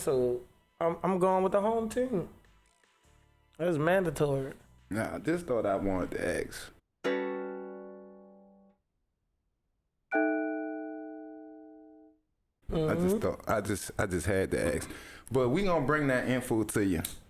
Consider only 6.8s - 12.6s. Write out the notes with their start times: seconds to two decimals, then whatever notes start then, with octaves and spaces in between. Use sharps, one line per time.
7.04 G3 C#4 F#4 A4 B4
10.11 D#4 A4 E5 G5 F#6 D7